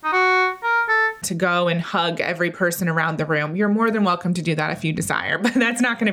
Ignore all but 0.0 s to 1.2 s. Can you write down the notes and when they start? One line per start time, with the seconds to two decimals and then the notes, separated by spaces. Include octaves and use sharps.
0.04 D#4
0.13 F#4
0.63 A#4
0.89 A4